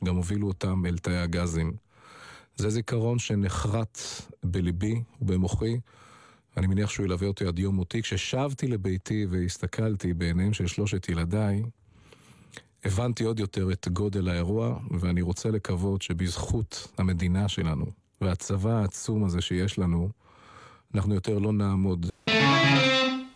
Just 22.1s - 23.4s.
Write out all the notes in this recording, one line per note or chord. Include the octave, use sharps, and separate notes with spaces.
A3
C#3
E4
C#3
C4